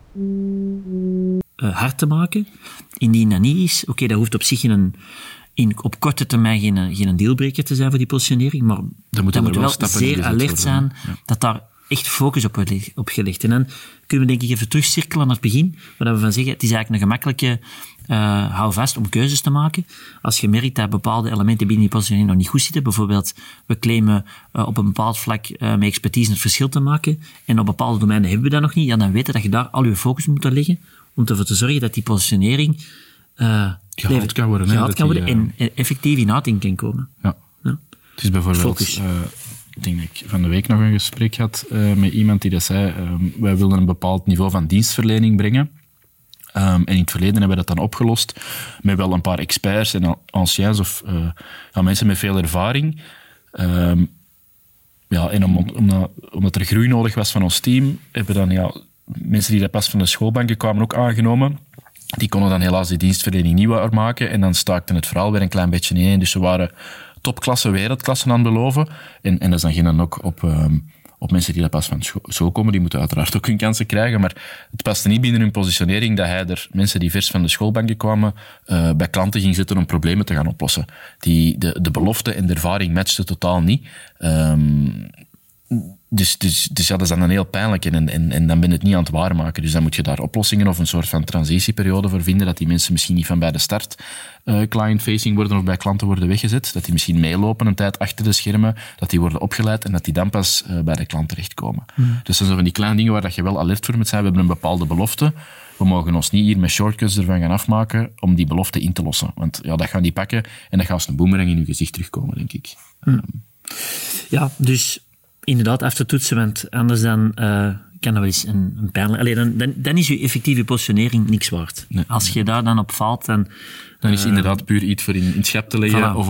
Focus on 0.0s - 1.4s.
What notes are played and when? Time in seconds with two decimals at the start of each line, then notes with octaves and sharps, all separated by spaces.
0.16 G3
0.86 F#3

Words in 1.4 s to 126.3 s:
uh, hard te maken? Indien dat niet is, oké, okay, dat hoeft op zich in in, op korte termijn geen, geen dealbreaker te zijn voor die positionering, maar dan moet we wel zeer alert zijn dat daar echt focus op, op gelegd. En dan kunnen we denk ik even terugcirkelen naar het begin, waar we van zeggen, het is eigenlijk een gemakkelijke uh, hou vast om keuzes te maken. Als je merkt dat bepaalde elementen binnen die positionering nog niet goed zitten, bijvoorbeeld we claimen uh, op een bepaald vlak uh, met expertise het verschil te maken, en op bepaalde domeinen hebben we dat nog niet, ja, dan weten dat je daar al je focus moet leggen, om ervoor te zorgen dat die positionering gehaald kan worden. Gehaald kan worden en effectief in uiting kan komen. Ja. ja. Het is bijvoorbeeld... ik denk ik van de week nog een gesprek had met iemand die dat zei, wij willen een bepaald niveau van dienstverlening brengen. Um, en in het verleden hebben we dat dan opgelost met wel een paar experts en anciens of uh, ja, mensen met veel ervaring. Um, ja, om, omdat, er groei nodig was van ons team, hebben dan ja, mensen die dat pas van de schoolbanken kwamen ook aangenomen. Die konden dan helaas die dienstverlening niet waar maken en dan staakte het verhaal weer een klein beetje in. Dus ze waren topklasse, wereldklasse aan beloven. En, en dat is dan geen ook op... Um, op mensen die dat pas van school komen, die moeten uiteraard ook hun kansen krijgen. Maar het paste niet binnen hun positionering dat hij er mensen die vers van de schoolbanken kwamen, uh, bij klanten ging zitten om problemen te gaan oplossen. Die, de, de belofte en de ervaring matchten totaal niet. Um, dus, dus, dus ja, dat is dan heel pijnlijk en, en, en dan ben je het niet aan het waarmaken. Dus dan moet je daar oplossingen of een soort van transitieperiode voor vinden, dat die mensen misschien niet van bij de start uh, client-facing worden of bij klanten worden weggezet, dat die misschien meelopen een tijd achter de schermen, dat die worden opgeleid en dat die dan pas uh, bij de klant terechtkomen. Mm. Dus dat zijn zo van die kleine dingen waar dat je wel alert voor moet zijn. We hebben een bepaalde belofte. We mogen ons niet hier met shortcuts ervan gaan afmaken om die belofte in te lossen. Want ja, dat gaan die pakken en dat gaat als een boemerang in je gezicht terugkomen, denk ik. Mm. Ja, dus inderdaad aftoetsen, want anders dan uh, kan dat wel eens een, een pijnlijk... Allee, dan, dan, dan, is je effectieve positionering niks waard. Als je daar dan op valt, dan... Dan is het uh, inderdaad puur iets voor in, in het schep te leggen of